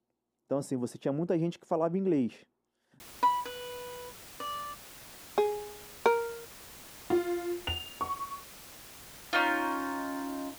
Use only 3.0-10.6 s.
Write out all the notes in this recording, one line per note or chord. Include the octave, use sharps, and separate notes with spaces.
B5
B4
D5
G#4
A#4
F4
F7
C#6
C#4 D#4 F4